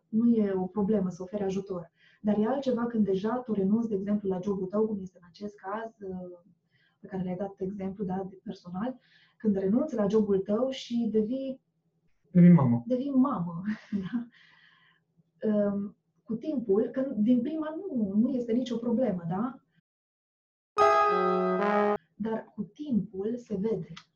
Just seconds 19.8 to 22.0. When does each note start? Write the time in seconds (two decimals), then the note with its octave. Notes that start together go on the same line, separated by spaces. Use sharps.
20.78 G#4 E5 G5 D#6
21.10 F#3
21.59 G#3